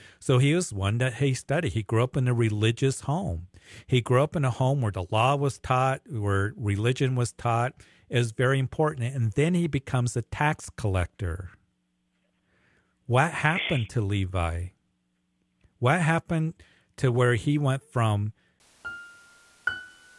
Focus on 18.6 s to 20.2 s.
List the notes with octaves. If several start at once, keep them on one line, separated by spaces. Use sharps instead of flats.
F6
F#6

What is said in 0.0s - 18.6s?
So he was one that he studied. He grew up in a religious home. He grew up in a home where the law was taught, where religion was taught. Is very important. And then he becomes a tax collector. What happened to Levi? What happened to where he went from